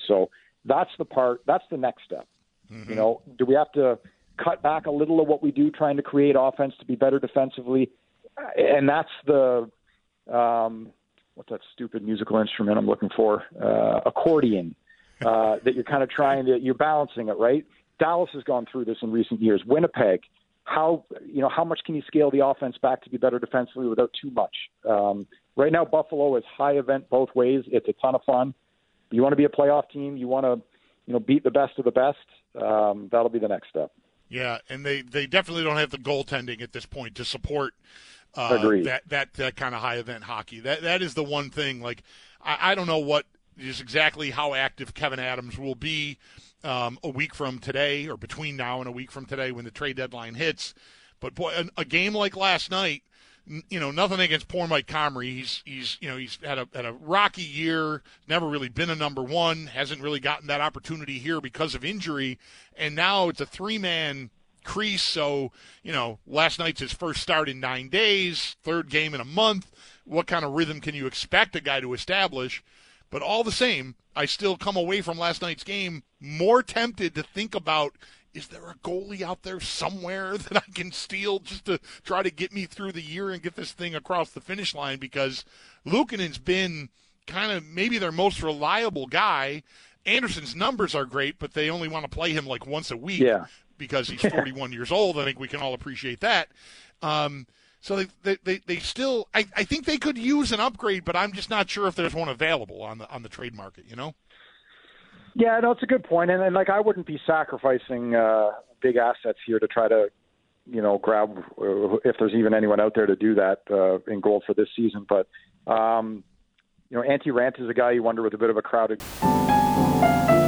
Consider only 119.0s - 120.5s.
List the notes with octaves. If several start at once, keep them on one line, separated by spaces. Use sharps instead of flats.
F2 D3 G3 B3 A5
G#5
F2 D3 G3 B3
F5
D3 F3 A#3 E5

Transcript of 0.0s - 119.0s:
So that's the part. That's the next step. Mm-hmm. You know, do we have to cut back a little of what we do, trying to create offense to be better defensively. And that's the um, what's that stupid musical instrument I'm looking for? Uh, accordion. Uh, that you're kind of trying to you're balancing it right. Dallas has gone through this in recent years. Winnipeg, how you know how much can you scale the offense back to be better defensively without too much? Um, right now, Buffalo is high event both ways. It's a ton of fun. You want to be a playoff team. You want to you know beat the best of the best. Um, that'll be the next step. Yeah, and they, they definitely don't have the goaltending at this point to support uh, that, that that kind of high event hockey. That that is the one thing. Like I, I don't know what is exactly how active Kevyn Adams will be um, a week from today, or between now and a week from today when the trade deadline hits. But boy, a, a game like last night you know, nothing against poor Mike Comrie. He's he's you know he's had a had a rocky year. Never really been a number one. Hasn't really gotten that opportunity here because of injury. And now it's a three man crease. So you know, last night's his first start in nine days. Third game in a month. What kind of rhythm can you expect a guy to establish? But all the same, I still come away from last night's game more tempted to think about is there a goalie out there somewhere that I can steal just to try to get me through the year and get this thing across the finish line? Because Luukkonen's been kind of maybe their most reliable guy. Anderson's numbers are great, but they only want to play him like once a week Yeah. because he's 41 years old. I think we can all appreciate that. Um, so they, they, they, they still, I, I think they could use an upgrade, but I'm just not sure if there's one available on the on the trade market. You know? Yeah, no, it's a good point, and, and like I wouldn't be sacrificing uh, big assets here to try to, you know, grab uh, if there's even anyone out there to do that uh, in goal for this season. But um, you know, Antti Raanta is a guy you wonder with a bit of a crowded